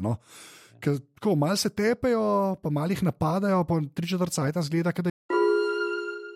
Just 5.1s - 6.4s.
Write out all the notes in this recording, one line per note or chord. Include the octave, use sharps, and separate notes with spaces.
F4 G#4 F6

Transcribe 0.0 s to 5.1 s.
No? Ker tako malo se tepejo, pa malo jih napadajo, pa tri četrt cajt zgleda, da